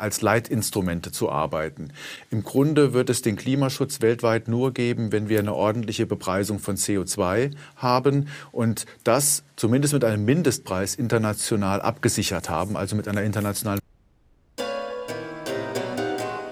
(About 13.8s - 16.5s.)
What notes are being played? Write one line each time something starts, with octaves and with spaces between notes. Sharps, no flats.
A3 B4 C#5 D5 F5 G#5
D#3 E3 E4
A2 C3 D#4 A#4 A#5
B2 D3 F#3 G3
F2 E3 G3 D#4 F5 F#5
D#3 G#3 F#4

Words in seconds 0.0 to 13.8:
als Leitinstrumente zu arbeiten. Im Grunde wird es den Klimaschutz weltweit nur geben, wenn wir eine ordentliche Bepreisung von CO2 haben und das zumindest mit einem Mindestpreis international abgesichert haben, also mit einer internationalen